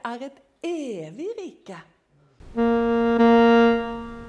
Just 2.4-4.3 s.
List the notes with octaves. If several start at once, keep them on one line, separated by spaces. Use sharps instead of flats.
A#3
A#3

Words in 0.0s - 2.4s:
er et evig rike.